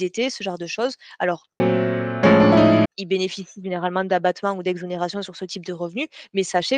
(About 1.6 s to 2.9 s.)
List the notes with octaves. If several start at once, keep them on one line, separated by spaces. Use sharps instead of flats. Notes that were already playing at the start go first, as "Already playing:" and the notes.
Already playing: A#2 F#3 A3 C4
A2 F3 G#3 C#4
D4
E4
D#4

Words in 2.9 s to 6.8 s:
ils bénéficient généralement d'abattements ou d'exonérations sur ce type de revenus, mais sachez